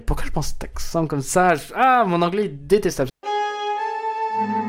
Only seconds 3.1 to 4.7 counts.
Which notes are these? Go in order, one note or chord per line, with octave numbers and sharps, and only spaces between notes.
G#4 G#5
A4 A5
A2 G#3 B3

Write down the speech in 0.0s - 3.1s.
pourquoi je pense cet accent comme ça? Ah, mon anglais est détestable